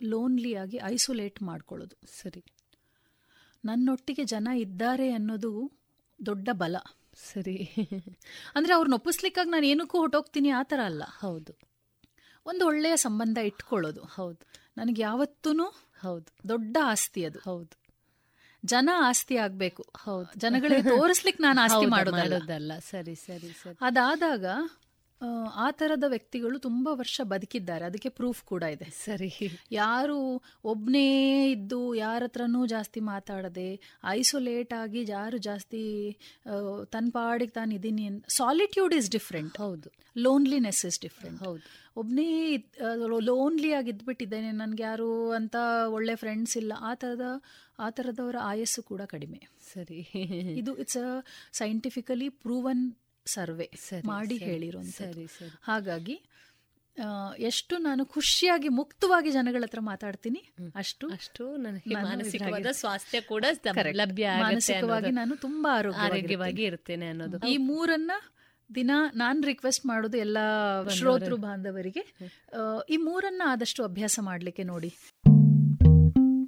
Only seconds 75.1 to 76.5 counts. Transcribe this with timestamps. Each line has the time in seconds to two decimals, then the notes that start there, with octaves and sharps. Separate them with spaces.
75.26 D3 G#3 A#3
75.81 E2 D#3
76.16 C4